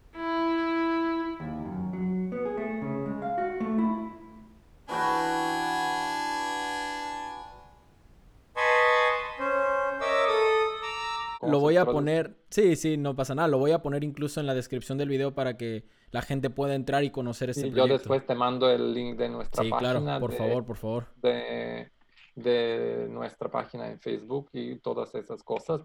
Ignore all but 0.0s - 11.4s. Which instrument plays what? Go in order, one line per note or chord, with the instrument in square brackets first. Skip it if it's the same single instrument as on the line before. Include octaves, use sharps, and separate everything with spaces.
[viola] E4
[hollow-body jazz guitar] D#2
F#2
F#3
B3
G#4
A3
C#3
G#3
F5
F#4
A3
E4
[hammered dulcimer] E3 F#4 G5 [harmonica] D4 G#5
[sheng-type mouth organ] B4 D#5 G#5 A5 C6 C#6
C#4 C5
A#4 C#5 D#5 E5 D6 E6
A4 D#6
A#5 D6 E6